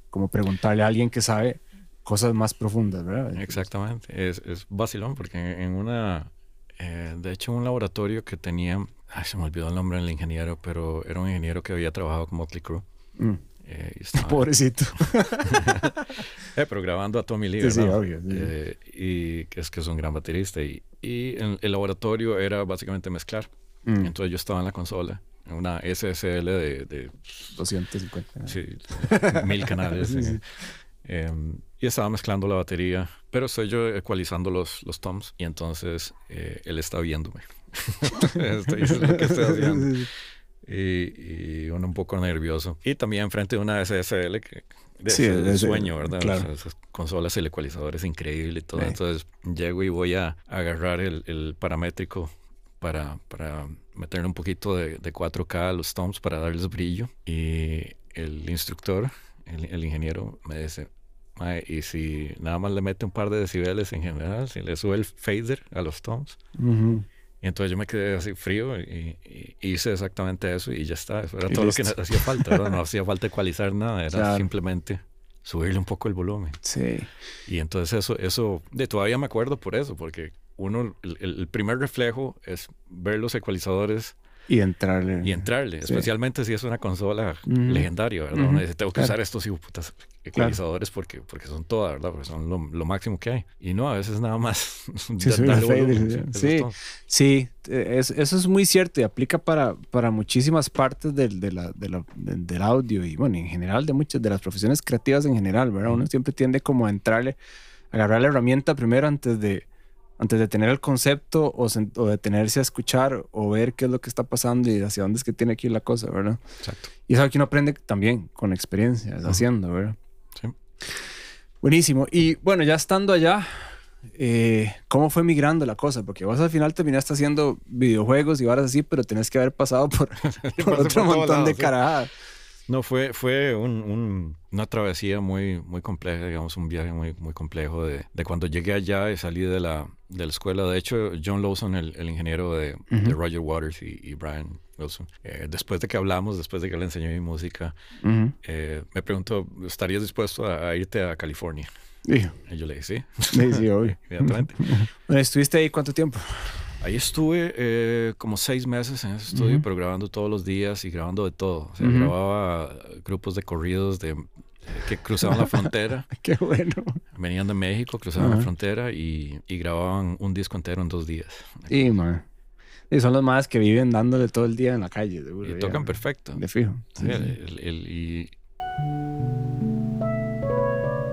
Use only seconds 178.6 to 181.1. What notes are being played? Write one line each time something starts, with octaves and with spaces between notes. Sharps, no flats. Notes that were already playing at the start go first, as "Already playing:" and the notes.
Already playing: F#5
D3
B2
A3
B2 E5
B2 C#5
B4
C#5
C#3 D5